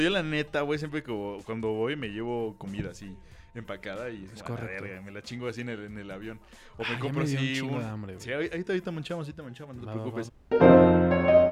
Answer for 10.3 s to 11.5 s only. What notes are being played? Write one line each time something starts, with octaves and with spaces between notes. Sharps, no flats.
A#4
F2 C3 F3 C4 D#4 C5
C#5
C#5
D#5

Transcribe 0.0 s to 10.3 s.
Yo la neta, güey, siempre como cuando voy me llevo comida así empacada y Es correcto. verga, me la chingo así en el, en el avión. O me compro me un así chingo un... de hambre, sí, ahorita, ahorita manchamos, ahorita manchamos, no te Va, preocupes.